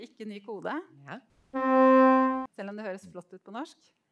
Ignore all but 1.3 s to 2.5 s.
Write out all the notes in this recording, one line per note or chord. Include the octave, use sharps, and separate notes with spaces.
C4